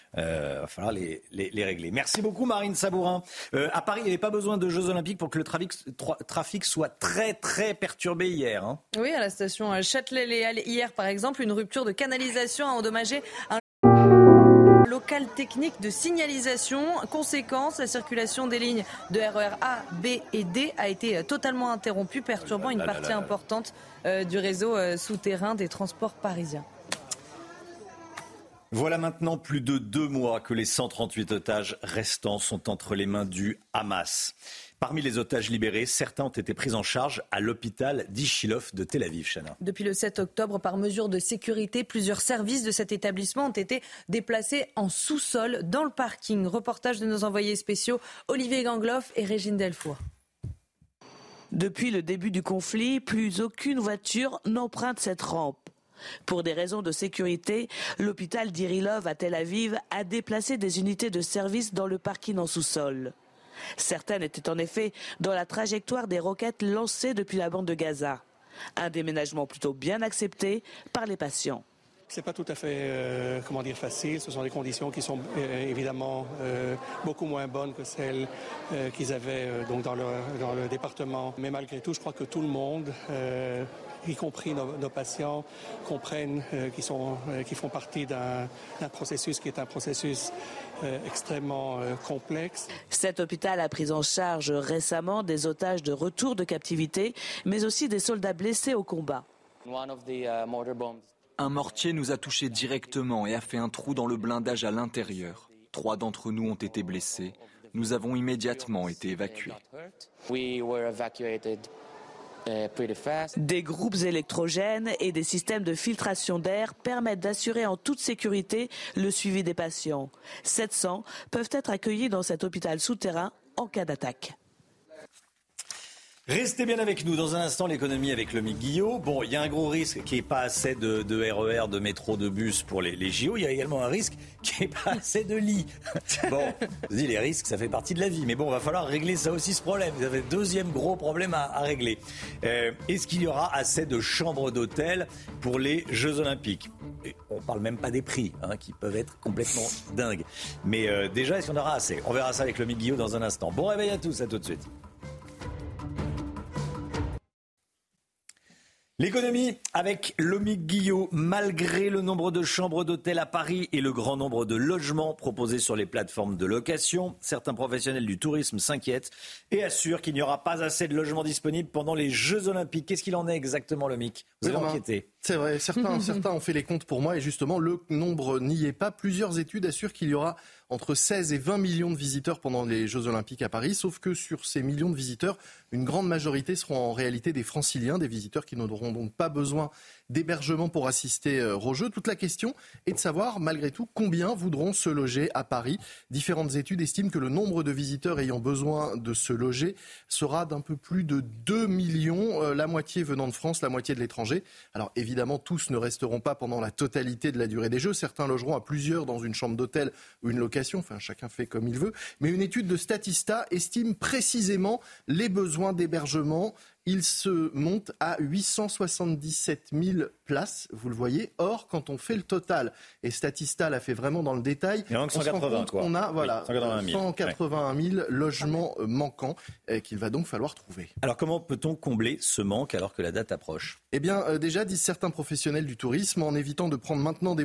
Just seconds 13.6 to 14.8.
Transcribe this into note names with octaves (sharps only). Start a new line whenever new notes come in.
A#2 G4
G4
F#4
G3 C4 E4
F#4
A#2 G4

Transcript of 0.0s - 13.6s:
Euh, il va falloir les, les, régler. Merci beaucoup, Marine Sabourin. Euh, à Paris, il n'y avait pas besoin de Jeux Olympiques pour que le trafic, trafic soit très, très perturbé hier. Hein. Oui, à la station Châtelet-Léal, hier, par exemple, une rupture de canalisation a endommagé un